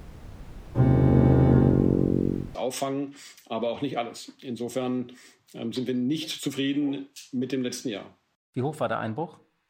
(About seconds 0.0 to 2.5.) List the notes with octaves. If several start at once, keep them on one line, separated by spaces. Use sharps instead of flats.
F#1 D#2 C3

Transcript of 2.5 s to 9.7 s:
auffangen, aber auch nicht alles. Insofern ähm, sind wir nicht zufrieden mit dem letzten Jahr. Wie hoch war der Einbruch?